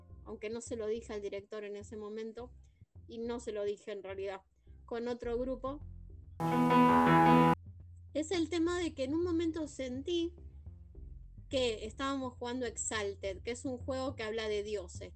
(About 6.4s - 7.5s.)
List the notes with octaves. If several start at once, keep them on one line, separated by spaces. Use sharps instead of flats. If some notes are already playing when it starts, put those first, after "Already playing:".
Already playing: B2 E3
B3
B3
E2
E3
B3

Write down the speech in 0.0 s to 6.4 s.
aunque no se lo dije al director en ese momento, y no se lo dije en realidad con otro grupo,